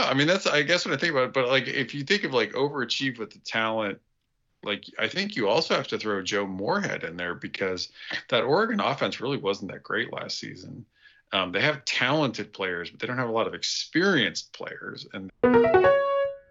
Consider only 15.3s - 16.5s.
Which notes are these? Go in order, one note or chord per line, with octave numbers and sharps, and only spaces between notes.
B3
A#4
E5
F#4
C#5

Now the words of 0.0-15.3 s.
I mean, that's I guess what I think about it. But like, if you think of like overachieve with the talent, like I think you also have to throw Joe Moorhead in there because that Oregon offense really wasn't that great last season. Um, they have talented players, but they don't have a lot of experienced players, and